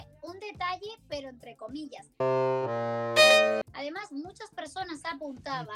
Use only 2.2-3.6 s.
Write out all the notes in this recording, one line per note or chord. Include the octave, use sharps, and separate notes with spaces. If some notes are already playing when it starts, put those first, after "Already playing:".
Already playing: C3
A#2
A2 D#5